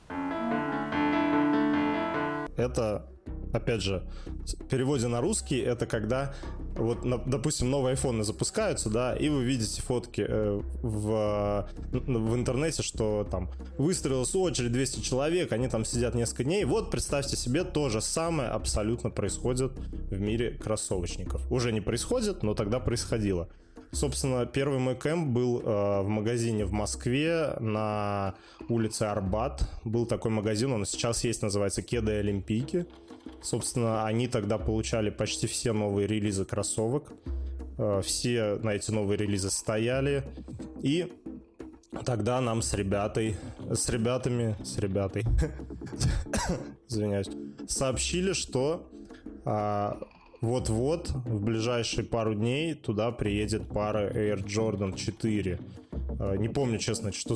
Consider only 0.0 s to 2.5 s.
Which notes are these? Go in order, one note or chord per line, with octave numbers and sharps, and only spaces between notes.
F2 C#4
E4
A#3
D3
C#4
A3
F2 D4
E4
D3
A3
F2
E4
D3